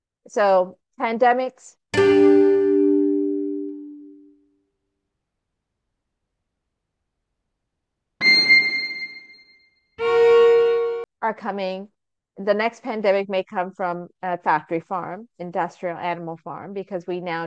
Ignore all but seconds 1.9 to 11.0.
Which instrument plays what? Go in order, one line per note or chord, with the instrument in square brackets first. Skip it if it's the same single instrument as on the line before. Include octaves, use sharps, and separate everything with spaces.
[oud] D4 G4
[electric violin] C7
[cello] F#4 A#4